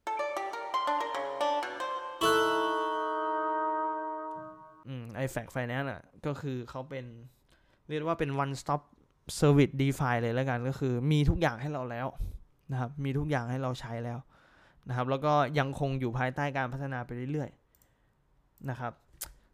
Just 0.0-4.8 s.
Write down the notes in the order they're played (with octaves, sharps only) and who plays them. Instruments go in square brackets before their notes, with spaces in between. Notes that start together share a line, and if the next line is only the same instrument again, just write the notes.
[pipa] A4
D5
G4
A#4
C6
D4
A#4
C#3
D4
B2
C5
[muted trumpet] D#4 [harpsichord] E4 A4 [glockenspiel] C#6 F#6